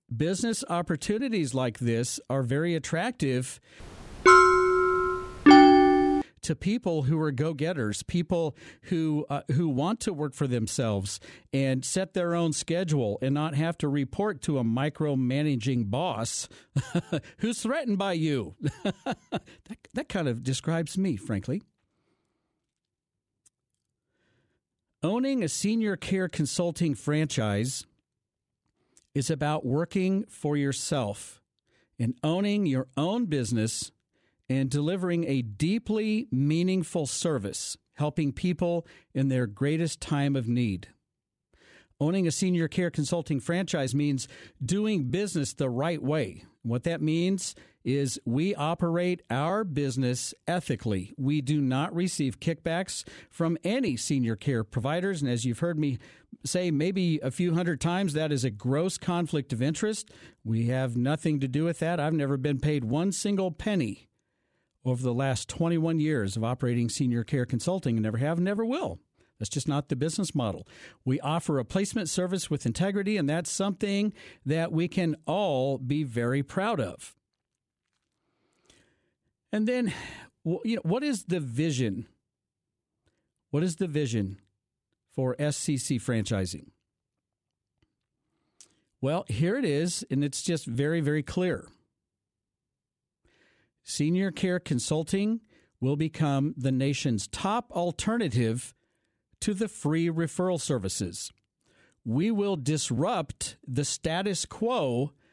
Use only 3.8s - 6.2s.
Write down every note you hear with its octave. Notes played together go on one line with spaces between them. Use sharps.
F#4 C6 E6 F6
D4 F#4 G5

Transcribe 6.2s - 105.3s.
to people who are go-getters, people who uh, who want to work for themselves and set their own schedule and not have to report to a micromanaging boss who's threatened by you. that, that kind of describes me, frankly. Owning a senior care consulting franchise is about working for yourself in owning your own business and delivering a deeply meaningful service, helping people in their greatest time of need. Owning a senior care consulting franchise means doing business the right way. What that means is we operate our business ethically. We do not receive kickbacks from any senior care providers. And as you've heard me say maybe a few hundred times, that is a gross conflict of interest. We have nothing to do with that. I've never been paid one single penny over the last 21 years of operating senior care consulting and never have, never will. That's just not the business model. We offer a placement service with integrity, and that's something that we can all be very proud of. And then, you know, what is the vision? What is the vision for SCC franchising? Well, here it is, and it's just very, very clear. Senior care consulting will become the nation's top alternative to the free referral services. We will disrupt the status quo